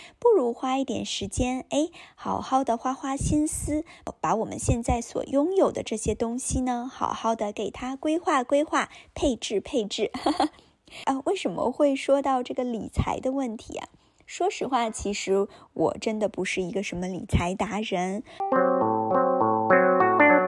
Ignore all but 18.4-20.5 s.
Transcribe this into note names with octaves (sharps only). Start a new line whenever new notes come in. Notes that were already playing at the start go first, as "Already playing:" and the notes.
Already playing: G4
F#3 C4
A2
F#3 C4
A2
F#3 C4
A2 F#4
D4
F#3